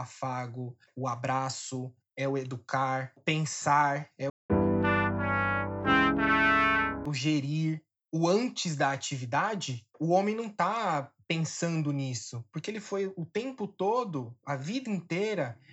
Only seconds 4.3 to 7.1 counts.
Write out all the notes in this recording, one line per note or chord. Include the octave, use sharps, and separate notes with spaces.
G1 G2 E3 G3 B3
D4
C#4
C#2 C#3 E3 G#3 C4
A3